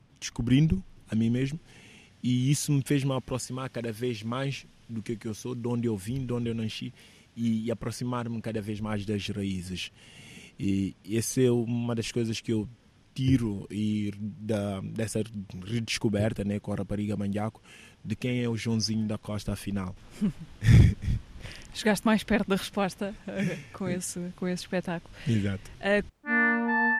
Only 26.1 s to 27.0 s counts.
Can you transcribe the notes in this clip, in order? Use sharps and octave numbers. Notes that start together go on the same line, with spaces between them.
A#3 D4
A5